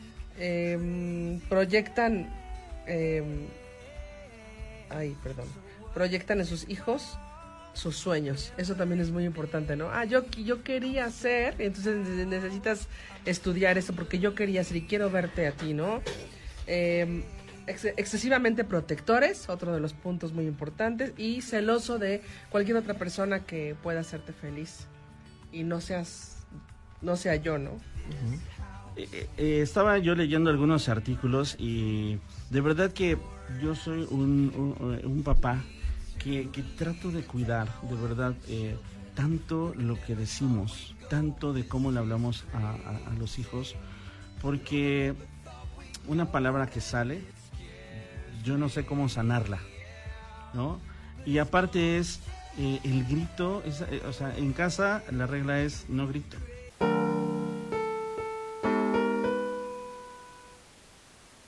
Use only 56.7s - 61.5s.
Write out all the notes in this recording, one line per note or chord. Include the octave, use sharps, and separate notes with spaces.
D#3 F#3 A3 D4 A#4
A4
A4
G#3 B3 D#4 G4 A4
A#4
B4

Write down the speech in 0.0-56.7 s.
em, proyectan, em, ay, perdón, proyectan en sus hijos sus sueños. Eso también es muy importante, ¿no? Ah, yo, yo quería ser, entonces necesitas estudiar eso porque yo quería ser y quiero verte a ti, ¿no? Em, excesivamente protectores, otro de los puntos muy importantes, y celoso de cualquier otra persona que pueda hacerte feliz y no seas, no sea yo, ¿no? Eh, eh, eh, estaba yo leyendo algunos artículos y de verdad que yo soy un, un papá que, trato de cuidar, de verdad, tanto lo que decimos, tanto de cómo le hablamos a, los hijos, porque una palabra que sale, yo no sé cómo sanarla, ¿no? Y aparte es eh, el grito, eh, o sea, en casa la regla es no grito,